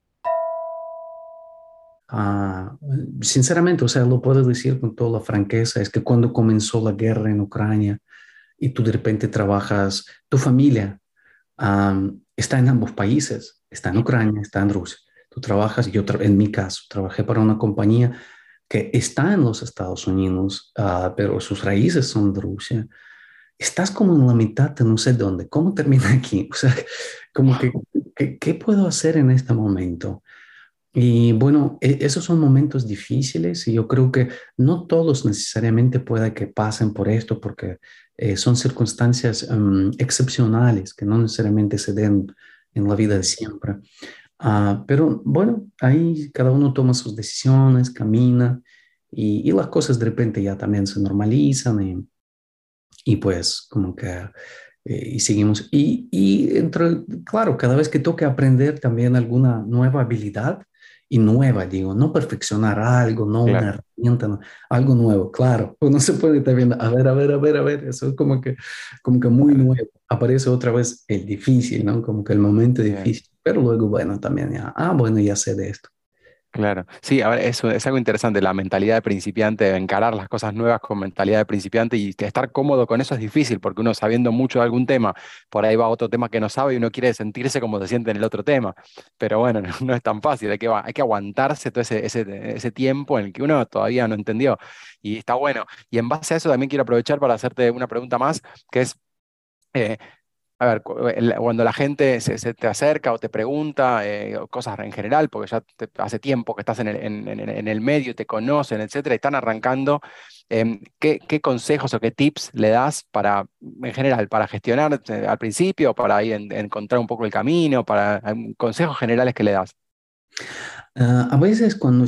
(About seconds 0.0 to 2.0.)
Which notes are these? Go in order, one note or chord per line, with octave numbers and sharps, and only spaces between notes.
E5 F5 B5